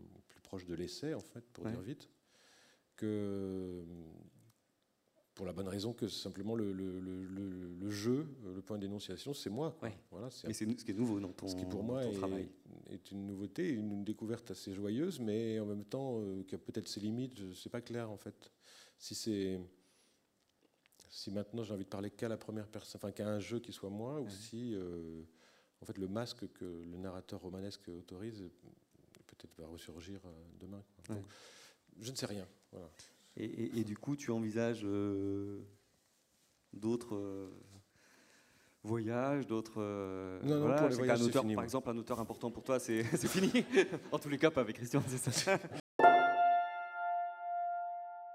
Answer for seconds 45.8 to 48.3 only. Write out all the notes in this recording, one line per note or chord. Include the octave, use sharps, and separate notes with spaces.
F5 A5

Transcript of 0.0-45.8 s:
plus proche de l'essai en fait, pour Ouais. dire vite, que pour la bonne raison que simplement le, le- le- le- le jeu, le point d'énonciation, c'est moi. quoi. Ouais. Voilà, c'est Mais c'est ce qui est nouveau dans ton, ce qui pour moi est, travail. est une nouveauté, une, une découverte assez joyeuse, mais en même temps euh, qui a peut-être ses limites. Je sais pas clair en fait. Si c'est si maintenant j'ai envie de parler qu'à la première personne, enfin qu'à un jeu qui soit moi, ou si euh, en fait le masque que le narrateur romanesque autorise peut-être va ressurgir euh, demain. quoi. Ouais. Donc, je ne sais rien. Voilà. Et, et- et du coup, tu envisages euh, d'autres voyages, d'autres. euh, Non, non, voilà, pour les voyages, c'est auteur, fini, Par exemple, un auteur important pour toi, c'est c'est fini. en tous les cas, pas avec Christian, c'est ça.